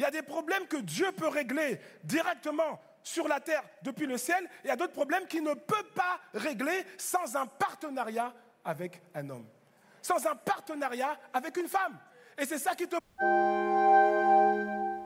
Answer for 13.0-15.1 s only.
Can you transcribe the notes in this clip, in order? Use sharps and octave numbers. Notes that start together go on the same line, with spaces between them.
G#3 F4 G5